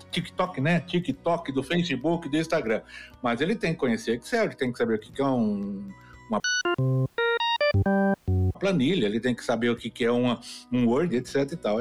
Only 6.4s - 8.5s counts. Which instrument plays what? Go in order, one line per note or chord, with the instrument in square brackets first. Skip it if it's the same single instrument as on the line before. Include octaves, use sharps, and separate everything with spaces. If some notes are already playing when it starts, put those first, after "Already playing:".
[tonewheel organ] F#6
F4
C3
A#4
A#5
D5
G2
G3
F#2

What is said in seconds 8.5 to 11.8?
planilha, ele tem que saber o que é uma, um Word, etc e tal.